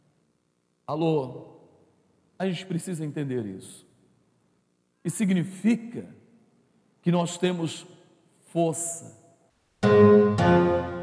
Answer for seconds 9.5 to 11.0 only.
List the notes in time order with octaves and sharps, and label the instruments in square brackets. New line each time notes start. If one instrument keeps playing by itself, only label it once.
[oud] G#2 G#3
F2 F3